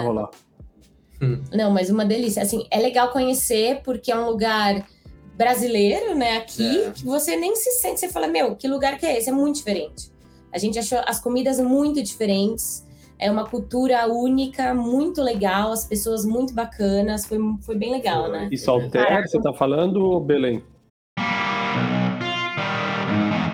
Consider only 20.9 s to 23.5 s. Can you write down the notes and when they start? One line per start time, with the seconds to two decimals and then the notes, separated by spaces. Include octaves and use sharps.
21.18 G3 A#3
21.75 B1
22.21 F4
22.57 D#3 G3
23.08 F2 G#2
23.31 E2 D#3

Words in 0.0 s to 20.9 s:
rolar. Hum. Não, mas uma delícia. Assim, é legal conhecer porque é um lugar brasileiro, né? Aqui, é. que você nem se sente. Você fala, meu, que lugar que é esse? É muito diferente. A gente achou as comidas muito diferentes. É uma cultura única, muito legal, as pessoas muito bacanas, foi, foi bem legal, né? E Salter, você tá falando ou Belém?